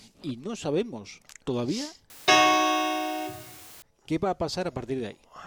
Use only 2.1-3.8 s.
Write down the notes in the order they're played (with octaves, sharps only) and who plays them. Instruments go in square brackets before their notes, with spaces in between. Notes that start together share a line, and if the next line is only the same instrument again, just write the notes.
[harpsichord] D#4 F#4 C#5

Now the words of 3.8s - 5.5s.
qué va a pasar a partir de ahí.